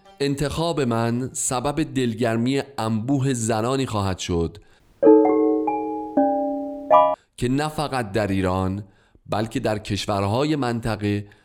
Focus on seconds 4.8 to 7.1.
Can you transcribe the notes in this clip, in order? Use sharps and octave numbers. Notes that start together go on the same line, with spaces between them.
D#4 A4 A#4 C#5
G4 F#5
G#5
C#4 D5
D#5 F5 G#5 B5 D6